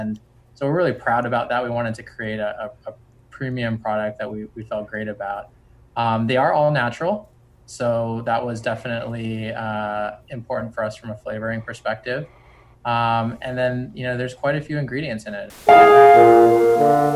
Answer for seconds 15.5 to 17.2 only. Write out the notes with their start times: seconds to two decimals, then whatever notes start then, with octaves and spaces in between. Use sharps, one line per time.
15.69 G#4 F5
16.14 A#2
16.49 A#3
16.78 D3